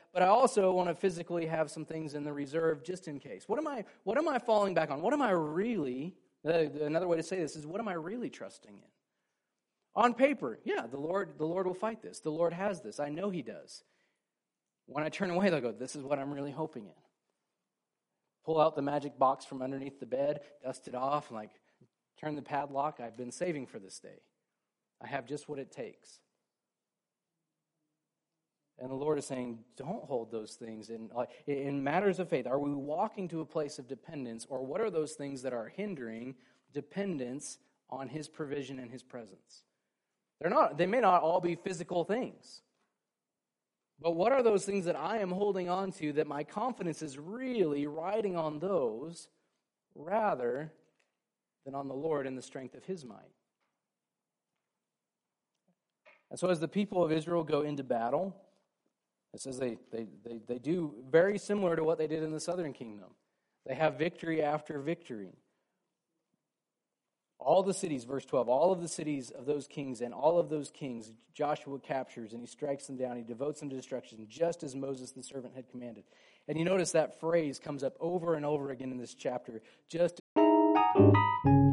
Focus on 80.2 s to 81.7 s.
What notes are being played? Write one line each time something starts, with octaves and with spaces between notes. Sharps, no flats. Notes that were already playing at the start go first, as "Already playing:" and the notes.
D#4 E4 G#4 E5 A#5
F#5 G#5 A#5 D#6
G#2 G#3 C#4 D4 F#4 G4
A#5 B5 D#6 B6
G1 C#3 C#4 G#5